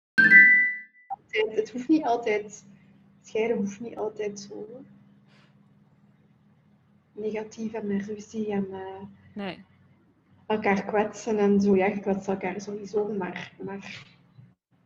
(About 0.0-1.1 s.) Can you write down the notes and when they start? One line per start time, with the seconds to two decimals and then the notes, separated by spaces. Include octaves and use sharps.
0.18 G6
0.24 A6
0.31 B6